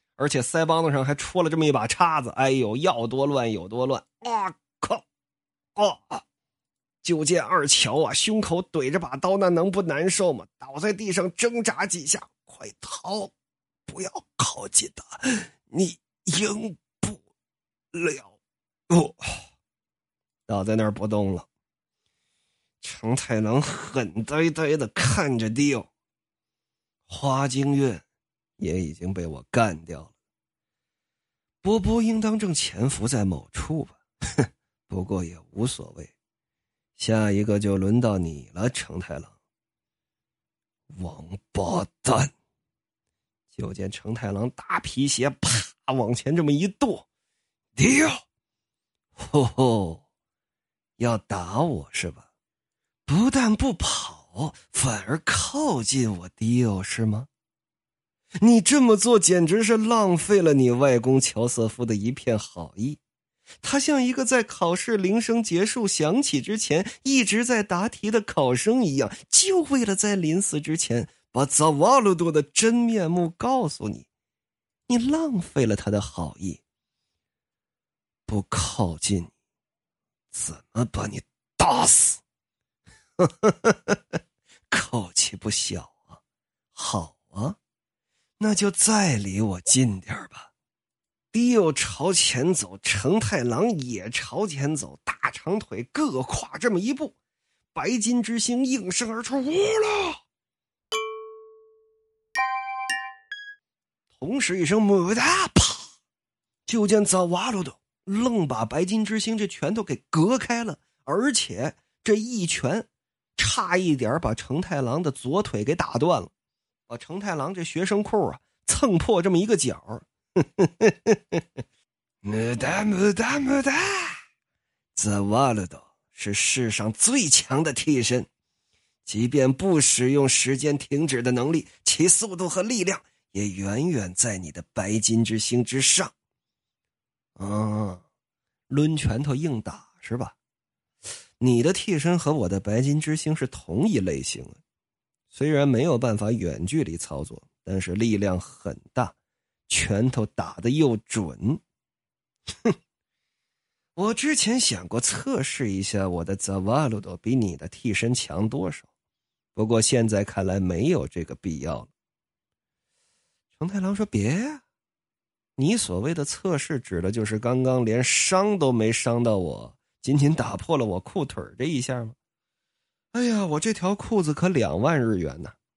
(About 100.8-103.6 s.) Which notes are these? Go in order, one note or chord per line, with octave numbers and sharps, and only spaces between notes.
A4 C#6 D7
G5 C6 A#6 D7
A6 A#6 F7
G#6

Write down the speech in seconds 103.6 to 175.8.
同时一声“母的”，啪！就见早瓦鲁的愣把白金之星这拳头给隔开了，而且这一拳差一点把成太郎的左腿给打断了，把成太郎这学生裤啊蹭破这么一个角。么哒么哒么哒，泽瓦鲁多是世上最强的替身，即便不使用时间停止的能力，其速度和力量也远远在你的白金之星之上。啊，抡拳头硬打是吧？你的替身和我的白金之星是同一类型，虽然没有办法远距离操作，但是力量很大，拳头打的又准。哼，我之前想过测试一下我的泽瓦鲁多比你的替身强多少，不过现在看来没有这个必要了。成太郎说：“别呀。”你所谓的测试，指的就是刚刚连伤都没伤到我，仅仅打破了我裤腿这一下吗？哎呀，我这条裤子可两万日元呢！